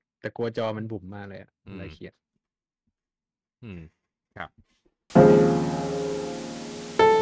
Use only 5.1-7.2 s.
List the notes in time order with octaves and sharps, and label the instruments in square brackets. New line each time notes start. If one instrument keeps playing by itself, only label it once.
[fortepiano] D#2 C#3 F3 G#3 C4
A4